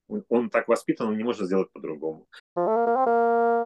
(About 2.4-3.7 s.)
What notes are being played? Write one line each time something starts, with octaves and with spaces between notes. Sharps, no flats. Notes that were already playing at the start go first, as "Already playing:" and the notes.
F3
A3
A#3
A#3
C4
A#3